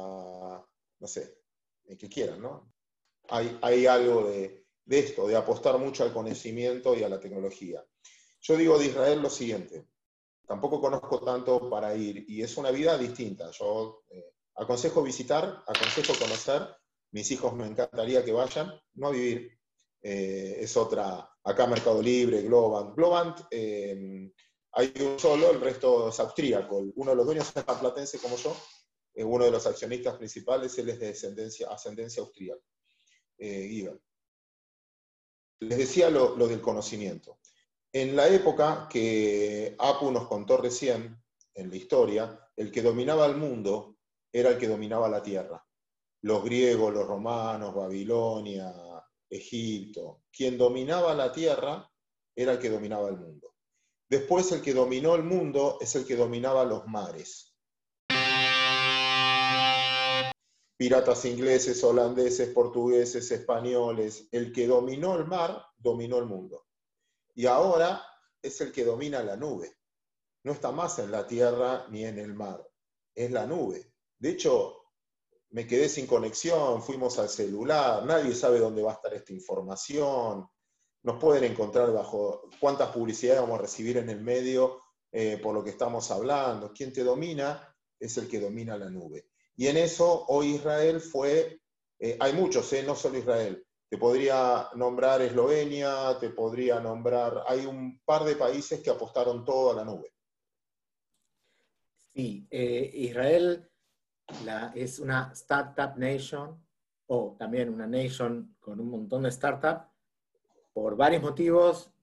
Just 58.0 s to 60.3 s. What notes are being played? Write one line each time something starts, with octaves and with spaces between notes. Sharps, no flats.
C4 G4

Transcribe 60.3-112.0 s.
Piratas ingleses, holandeses, portugueses, españoles. El que dominó el mar, dominó el mundo. Y ahora es el que domina la nube no está más en la tierra ni en el mar, es la nube. De hecho, me quedé sin conexión, fuimos al celular, nadie sabe dónde va a estar esta información, nos pueden encontrar bajo cuántas publicidades vamos a recibir en el medio eh, por lo que estamos hablando. Quien te domina es el que domina la nube. Y en eso hoy Israel fue, eh, hay muchos, eh, no solo Israel, te podría nombrar Eslovenia, te podría nombrar, hay un par de países que apostaron todo a la nube. Sí, Israel es una startup nation o también una nation con un montón de startups por varios motivos.